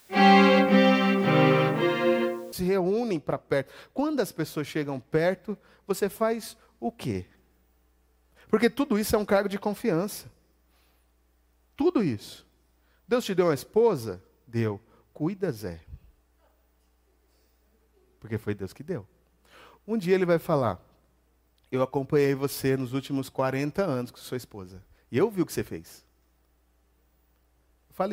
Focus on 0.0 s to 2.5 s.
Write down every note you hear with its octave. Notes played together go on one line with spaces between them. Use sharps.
G3 C#4 G4 C5
G3 C4 G4
C3 D#3 G3 C4 G4
A#3 F4 C5